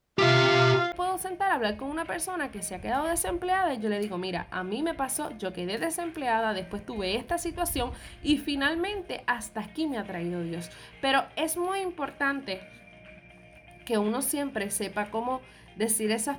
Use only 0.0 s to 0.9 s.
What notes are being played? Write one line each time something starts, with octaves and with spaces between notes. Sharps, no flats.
F4 G4 E5 F5